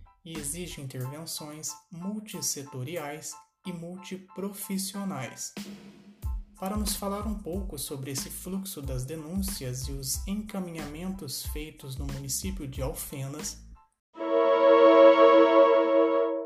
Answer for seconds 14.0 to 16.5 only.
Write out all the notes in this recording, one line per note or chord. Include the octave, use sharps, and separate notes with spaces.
E4 A#4 C#5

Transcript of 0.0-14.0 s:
e exige intervenções multissetoriais e multiprofissionais. Para nos falar um pouco sobre esse fluxo das denúncias e os encaminhamentos feitos no município de Alfenas,